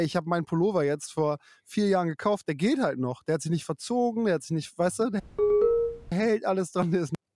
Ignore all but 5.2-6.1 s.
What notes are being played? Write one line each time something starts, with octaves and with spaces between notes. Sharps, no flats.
G#4
G#4
A#4